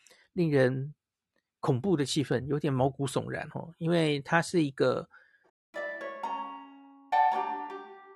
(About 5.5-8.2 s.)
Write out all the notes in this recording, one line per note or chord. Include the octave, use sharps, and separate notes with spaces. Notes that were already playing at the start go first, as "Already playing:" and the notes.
E4 D5 E5
C#5
C#4 A#5
D5 F#5 G5 A5
D4 G4 C#5 A#5
G4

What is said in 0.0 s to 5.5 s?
令人恐怖的气氛，有点毛骨悚然哦。因为它是一个